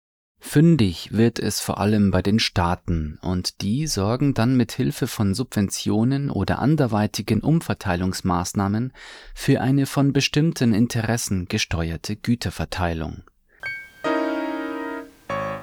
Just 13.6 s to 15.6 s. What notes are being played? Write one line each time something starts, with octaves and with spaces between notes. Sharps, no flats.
G6 C#7
C#4 D#4 E4 A#4 D#5
G#1 C#5 C#6